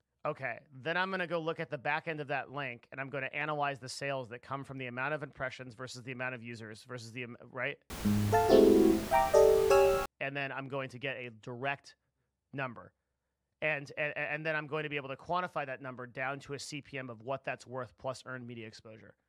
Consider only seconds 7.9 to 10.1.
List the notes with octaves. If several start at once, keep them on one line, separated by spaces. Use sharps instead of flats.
G#2
A4 F5 A5
G#3 A3 C4 E4 F#4 G4
E5 G5 A#5 D6
G4 A4 D5 D#5
G4 C#5 G#5 E6 F6